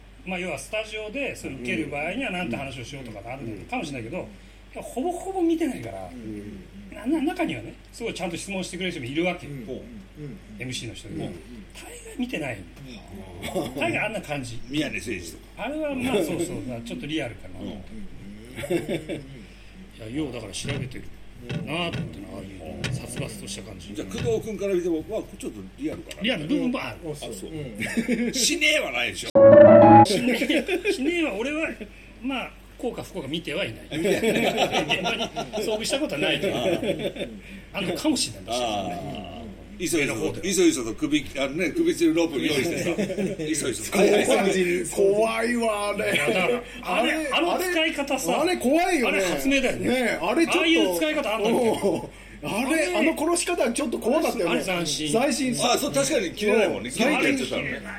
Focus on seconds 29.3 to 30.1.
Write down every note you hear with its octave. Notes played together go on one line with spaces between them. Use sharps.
A2 C#5
A2 D5
A2 E5
A2 G#5